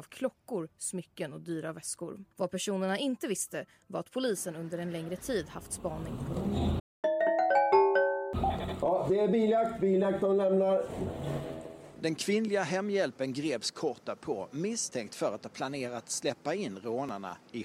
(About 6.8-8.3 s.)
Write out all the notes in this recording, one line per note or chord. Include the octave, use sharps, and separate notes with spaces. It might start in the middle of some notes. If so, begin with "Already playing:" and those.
E4 D#5
E5
E4
F#5
C#5 G#5
G4 A5
C#5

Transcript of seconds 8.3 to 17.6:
Ja, det är biljakt. Biljakt, de lämnar. Den kvinnliga hemhjälpen greps kort därpå misstänkt för att ha planerat släppa in rånarna i